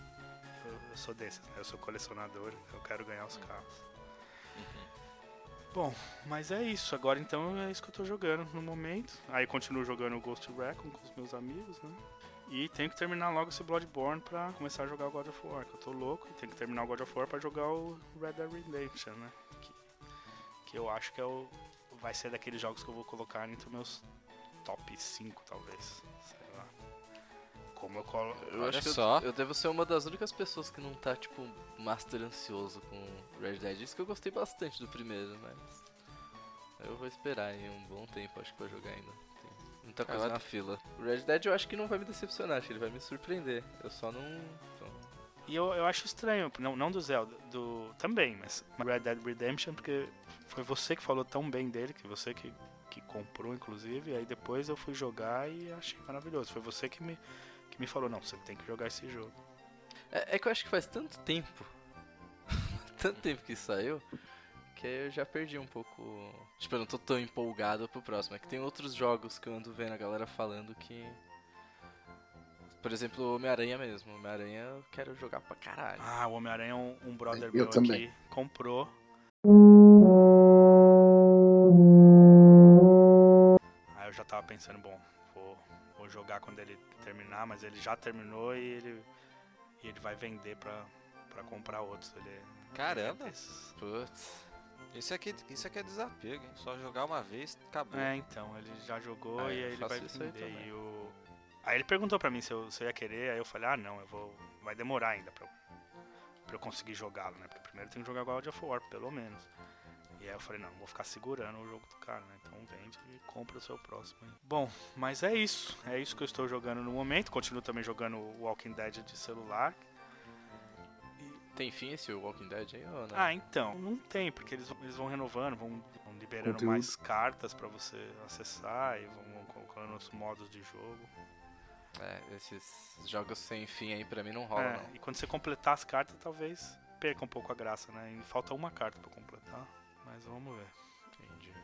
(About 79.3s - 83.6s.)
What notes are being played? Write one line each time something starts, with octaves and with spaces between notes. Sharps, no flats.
G#3
F#3
F3
F#3